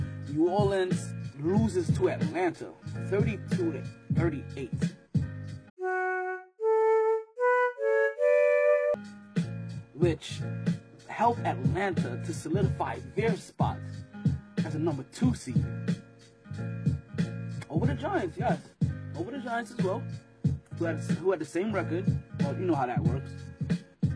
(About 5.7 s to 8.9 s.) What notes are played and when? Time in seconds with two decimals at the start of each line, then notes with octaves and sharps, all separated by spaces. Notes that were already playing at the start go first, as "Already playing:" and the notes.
5.79 F#4
6.59 A4
7.38 B4
7.77 A4 C#5
8.16 B4 D5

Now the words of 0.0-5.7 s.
New Orleans loses to Atlanta 32 to 38,